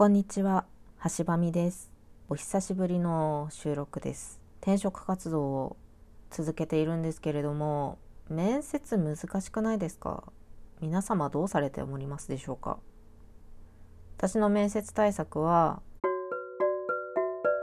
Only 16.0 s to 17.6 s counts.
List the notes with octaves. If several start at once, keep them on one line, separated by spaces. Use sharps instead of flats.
F#4 C#5
B4
F#4 D5
B4
F#4 E5
B4 D5